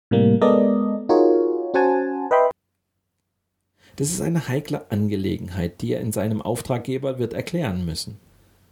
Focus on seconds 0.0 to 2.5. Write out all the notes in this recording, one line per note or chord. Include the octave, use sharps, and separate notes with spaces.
A2 C3 G3 A#3
G#3 B3 A4 A#4 D5 D#5
D#4 F4 F#4 G#4 A#4 C#5
C#4 F#4 C5 F#5 G#5 A5
B4 D#5 E5 G5 B5 C6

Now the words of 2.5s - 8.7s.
Das ist eine heikle Angelegenheit, die er in seinem Auftraggeber wird erklären müssen.